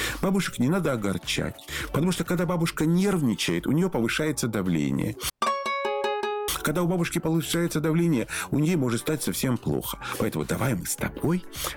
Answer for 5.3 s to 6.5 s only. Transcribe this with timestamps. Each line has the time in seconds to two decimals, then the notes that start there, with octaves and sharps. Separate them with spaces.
5.42 D6
5.46 C#5 C#6
5.66 C#5
5.85 G#4
6.04 G#4
6.23 G#4